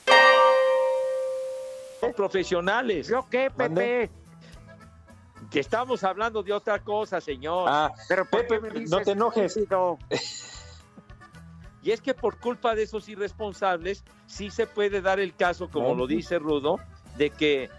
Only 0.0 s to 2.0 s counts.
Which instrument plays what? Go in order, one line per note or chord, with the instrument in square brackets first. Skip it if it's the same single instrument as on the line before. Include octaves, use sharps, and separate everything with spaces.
[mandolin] C5 D5 A#5